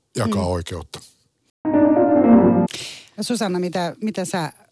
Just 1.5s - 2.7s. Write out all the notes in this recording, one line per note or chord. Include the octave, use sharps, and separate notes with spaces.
D#4
D4
D#4
F4
D4
C4
A#3
G3
F3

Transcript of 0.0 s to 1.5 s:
jakaa mm. oikeutta.